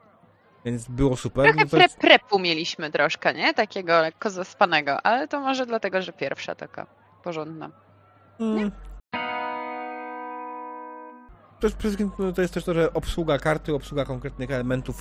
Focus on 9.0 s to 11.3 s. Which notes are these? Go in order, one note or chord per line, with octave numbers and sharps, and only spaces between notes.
B3 D#4 F5 F#5